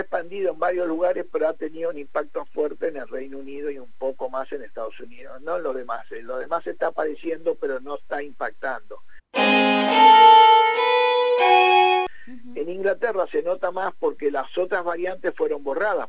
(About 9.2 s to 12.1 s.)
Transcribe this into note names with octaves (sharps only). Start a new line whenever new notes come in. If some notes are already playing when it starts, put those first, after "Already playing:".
G#3 C4
A4 A#4
B4
F#4 G#5